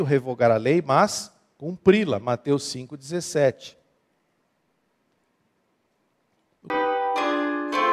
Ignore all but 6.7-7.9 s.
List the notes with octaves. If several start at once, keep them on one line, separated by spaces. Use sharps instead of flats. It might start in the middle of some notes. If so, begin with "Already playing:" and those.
Already playing: D#4 G4 B4
D4 F4 G#4
A3 C4 F4